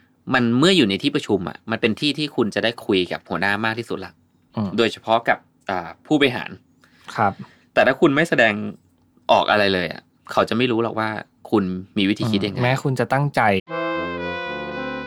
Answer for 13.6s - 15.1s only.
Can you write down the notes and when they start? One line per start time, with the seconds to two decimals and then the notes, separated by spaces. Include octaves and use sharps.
13.69 E3 C5
13.96 F2
14.21 F3 B4
14.47 D2
14.72 C4 B4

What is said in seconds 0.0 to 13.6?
มันเมื่ออยู่ในที่ประชุมอะ มันเป็นที่ที่คุณจะได้คุยกับหัวหน้ามากที่สุดละอืมโดยเฉพาะกับอ่าผู้บริหารครับแต่ถ้าคุณไม่แสดงออกอะไรเลยอะ เขาจะไม่รู้หรอกว่าคุณมีวิธีคิดยังไงแม้คุณจะตั้งใจ